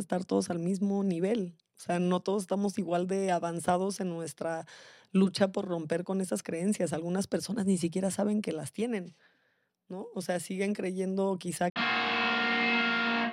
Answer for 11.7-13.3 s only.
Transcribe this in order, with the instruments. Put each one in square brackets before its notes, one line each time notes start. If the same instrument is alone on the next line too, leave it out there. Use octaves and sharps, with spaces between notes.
[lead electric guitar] A#3 F#4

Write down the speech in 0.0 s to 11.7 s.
estar todos al mismo nivel. O sea, no todos estamos igual de avanzados en nuestra lucha por romper con esas creencias. Algunas personas ni siquiera saben que las tienen, ¿no? O sea, siguen creyendo quizá